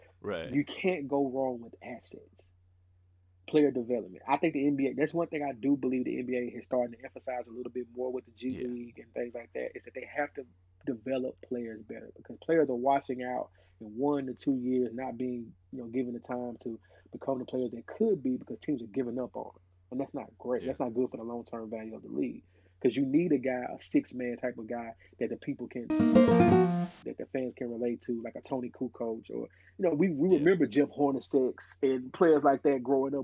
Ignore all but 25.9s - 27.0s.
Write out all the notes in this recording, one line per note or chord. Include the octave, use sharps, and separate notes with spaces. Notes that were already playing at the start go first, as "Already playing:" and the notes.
Already playing: D#4
A#3
A#3 C5
F3 A#4
F4
F3 F#4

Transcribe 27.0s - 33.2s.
that the fans can relate to, like a Toni Kukoc or you know, we, we yeah. remember Jeff Hornacek and players like that growing up.